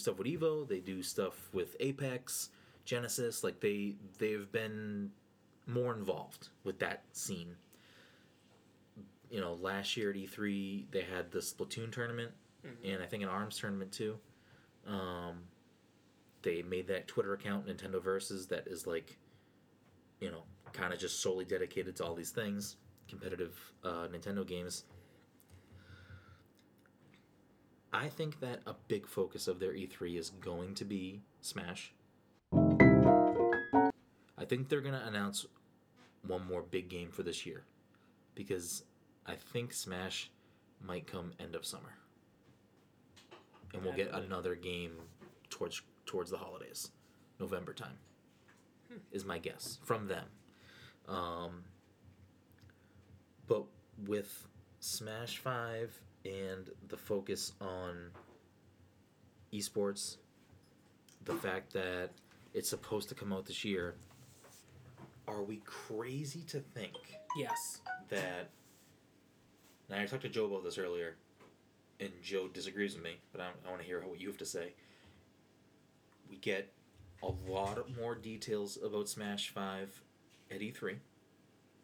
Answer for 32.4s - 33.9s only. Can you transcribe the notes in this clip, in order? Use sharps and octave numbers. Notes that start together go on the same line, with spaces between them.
F1 D#3 E5
D#1 C3 D#3 E4 B6
D#4 F4 A#4 E5 F5
F4 A#4
G#6
C#4 A4 F#5 A#5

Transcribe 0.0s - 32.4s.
stuff with evo they do stuff with apex genesis like they they've been more involved with that scene. You know last year at e3 they had the splatoon tournament and i think an arms tournament too. Um, they made that twitter account nintendo versus that is like you know kind of just solely dedicated to all these things competitive uh, nintendo games I think that a big focus of their E3 is going to be Smash.